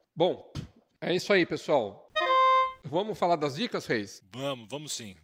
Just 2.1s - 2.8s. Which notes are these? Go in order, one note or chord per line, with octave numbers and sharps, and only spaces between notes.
D#5
F4
C5